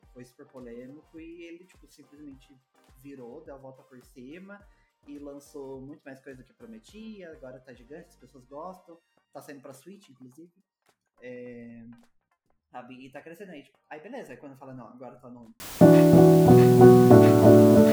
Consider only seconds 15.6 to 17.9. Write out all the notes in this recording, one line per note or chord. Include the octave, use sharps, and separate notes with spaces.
E3 D4 F#4
E3 D4 F#4
B2 F#3 B3 F#4
B2 F#3 B3 F#4
A2 A3 D4 F#4
A2 A3 D4 F#4
A3 D4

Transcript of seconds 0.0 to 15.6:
foi super polêmico, e ele, tipo, simplesmente virou, deu a volta por cima e lançou muito mais coisa do que prometia, agora tá gigante, as pessoas gostam, tá saindo pra Switch, inclusive. É, sabe? E tá crescendo aí, tipo, aí beleza, aí quando fala, não, agora tá no,